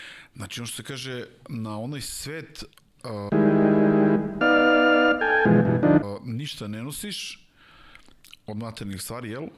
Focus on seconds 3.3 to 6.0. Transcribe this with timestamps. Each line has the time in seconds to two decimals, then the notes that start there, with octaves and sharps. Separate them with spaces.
3.32 D#3 G3 G#3 E4
4.41 B3 D#4 D5 F5 F6
5.21 A4 G5 G#5
5.45 G#2 B2 E3 F3 G#3
5.65 G2 B2 E3
5.83 D3 F3 D4 D#4